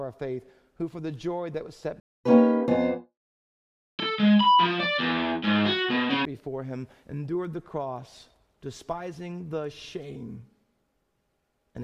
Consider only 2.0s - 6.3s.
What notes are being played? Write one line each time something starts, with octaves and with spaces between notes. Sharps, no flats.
A#3 C#4 D#4 G4 B4
F2 B3 C5 G#5
A4
G#3
B5
F3
D5
E2
G#2
F#4
B2
C#3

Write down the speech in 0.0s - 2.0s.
our faith, who for the joy that was set